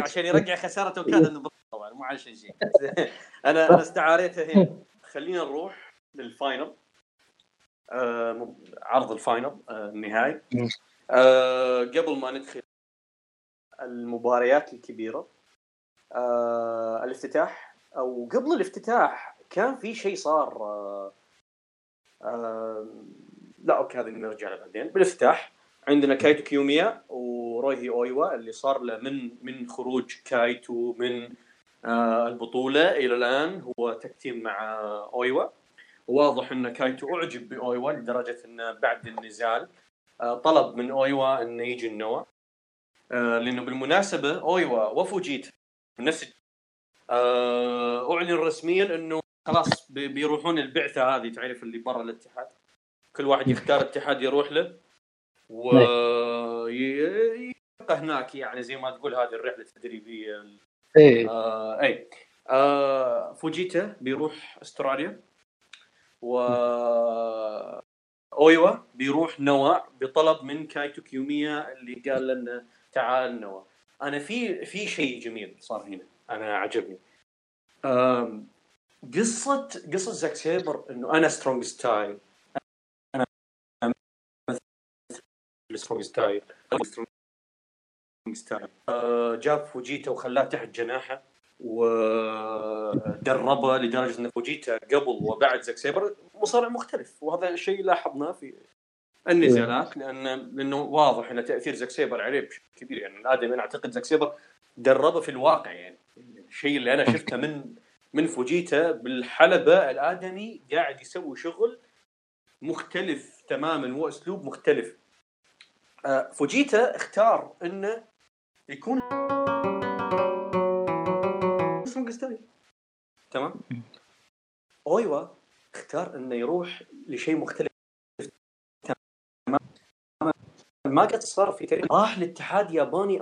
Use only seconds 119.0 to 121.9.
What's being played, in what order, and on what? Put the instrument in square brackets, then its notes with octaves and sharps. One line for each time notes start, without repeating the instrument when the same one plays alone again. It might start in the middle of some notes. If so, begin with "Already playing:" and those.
Already playing: [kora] B3
C#4
C#4
A#3
G3
B3
A#3
F#3
G3
F#3
E3
F#3
G3
F#3
E3